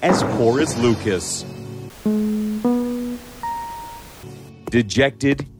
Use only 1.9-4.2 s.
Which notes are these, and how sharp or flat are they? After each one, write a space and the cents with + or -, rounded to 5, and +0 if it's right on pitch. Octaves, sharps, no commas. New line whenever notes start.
G#3 +40
B3 -25
A#5 +0